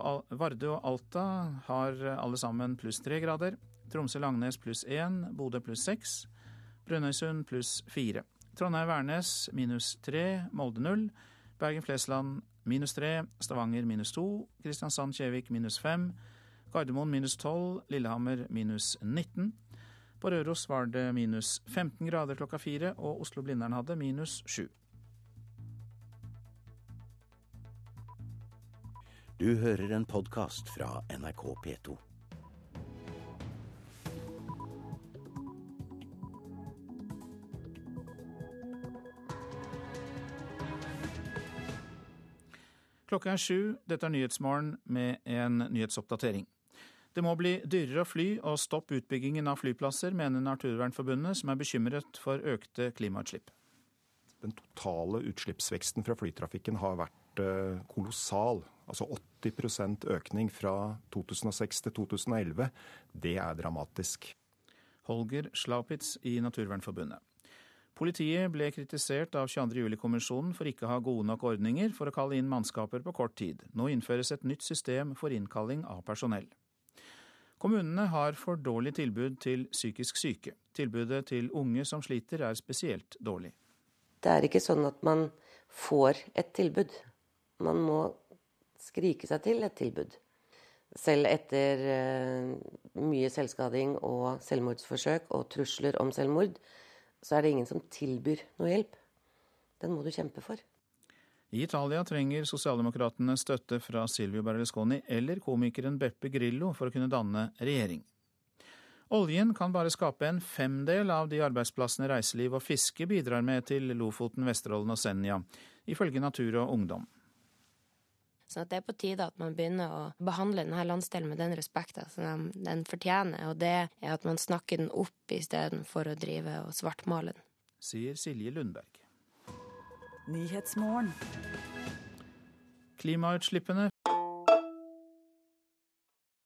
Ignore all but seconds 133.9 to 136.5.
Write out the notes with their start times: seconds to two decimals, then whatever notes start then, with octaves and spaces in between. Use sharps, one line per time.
134.06 F3
134.48 E4 E5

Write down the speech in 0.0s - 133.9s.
og Alta har alle sammen pluss tre grader. Tromsø-Langnes pluss én. Bodø pluss seks. Brønnøysund pluss fire. Trondheim-Værnes minus tre. Molde null. Bergen-Flesland minus tre, Stavanger minus to, Kristiansand-Kjevik minus fem. Gardermoen minus 12, Lillehammer minus 19. På Røros var det minus 15 grader klokka fire, og Oslo-Blindern hadde minus 7. Du hører en podkast fra NRK P2. Klokka er sju. Dette er Nyhetsmorgen med en nyhetsoppdatering. Det må bli dyrere å fly og stopp utbyggingen av flyplasser, mener Naturvernforbundet, som er bekymret for økte klimautslipp. Den totale utslippsveksten fra flytrafikken har vært eh, kolossal. Altså 80 økning fra 2006 til 2011. Det er dramatisk. Holger Slapitz i Naturvernforbundet. Politiet ble kritisert av 22. juli-kommisjonen for ikke å ha gode nok ordninger for å kalle inn mannskaper på kort tid. Nå innføres et nytt system for innkalling av personell. Kommunene har for dårlig tilbud til psykisk syke. Tilbudet til unge som sliter er spesielt dårlig. Det er ikke sånn at man får et tilbud. Man må skrike seg til et tilbud. Selv etter eh, mye selvskading og selvmordsforsøk og trusler om selvmord, så er det ingen som tilbyr noe hjelp. Den må du kjempe for. I Italia trenger sosialdemokratene støtte fra Silvio Berlusconi eller komikeren Beppe Grillo for å kunne danne regjering. Oljen kan bare skape en femdel av de arbeidsplassene reiseliv og fiske bidrar med til Lofoten, Vesterålen og Senja, ifølge Natur og Ungdom. Så det er på tide at man begynner å behandle denne landsdelen med den respekten som den fortjener, og det er at man snakker den opp istedenfor å drive og svartmale den. Sier Silje Lundberg. Klimautslippene